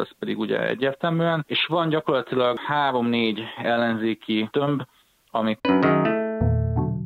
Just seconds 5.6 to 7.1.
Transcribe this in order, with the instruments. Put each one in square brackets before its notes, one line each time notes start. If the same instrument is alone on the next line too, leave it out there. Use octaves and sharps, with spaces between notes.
[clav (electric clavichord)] F#2 B4 [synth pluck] C#4 D4
[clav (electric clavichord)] F#2 D#3 [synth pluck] G#4 D#5
[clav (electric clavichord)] A3 [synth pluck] E4
[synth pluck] E2 A#2 D#3
B2 D3 F#3